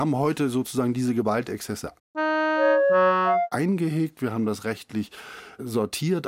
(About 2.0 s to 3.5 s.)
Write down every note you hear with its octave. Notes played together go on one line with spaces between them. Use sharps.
D#4
C#5
F#3
F5